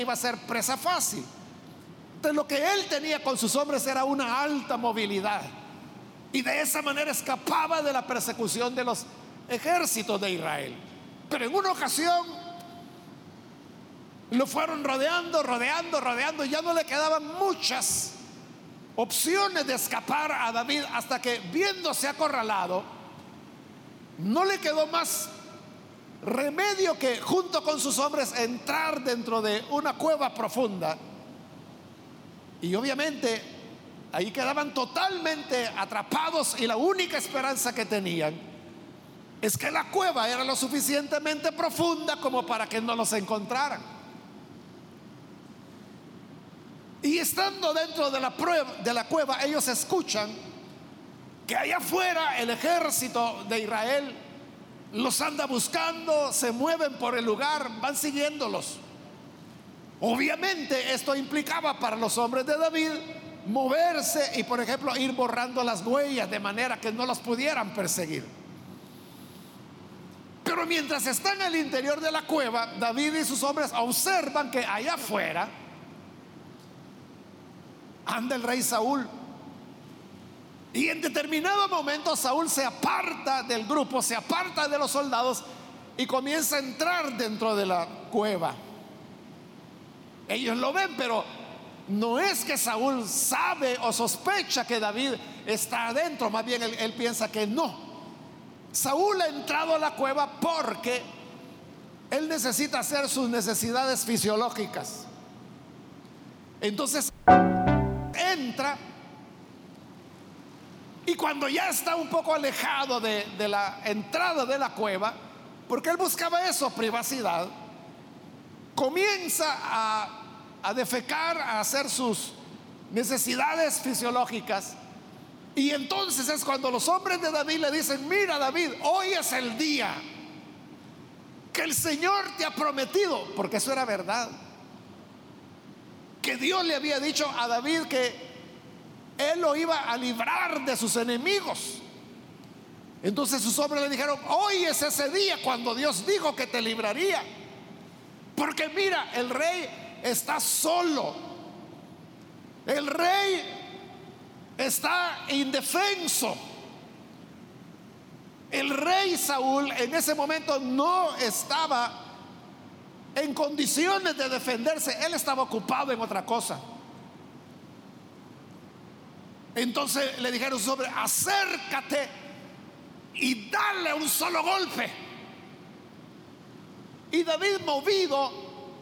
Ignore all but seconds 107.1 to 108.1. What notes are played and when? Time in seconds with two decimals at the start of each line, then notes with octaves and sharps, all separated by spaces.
107.28 A2 F#3 C4 G4 C5 F#5
107.66 C2 C3 G3 D4